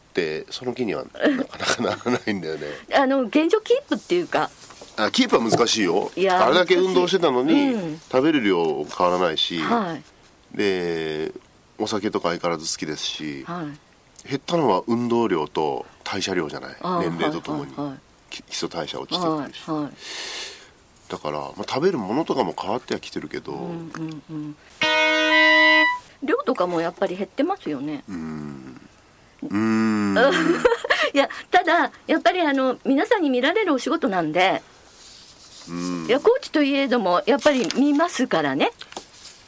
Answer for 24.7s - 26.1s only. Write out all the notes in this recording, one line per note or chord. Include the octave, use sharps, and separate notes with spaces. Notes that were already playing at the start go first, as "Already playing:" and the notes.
D#4 B4
B5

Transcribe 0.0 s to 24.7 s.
てその気にはなかなかならないんだよね。ーあの現状キープっていうかあキープは難しいよ。あれだけ運動してたのに、うん。食べる量変わらないし、はい。でお酒とか相変わらず好きですし、はい。減ったのは運動量と代謝量じゃない？年齢とともに、はいはいき基礎代謝落ちてくるし、はいはい。だから、まあ、食べるものとかも変わってはきてるけどうんうんうん。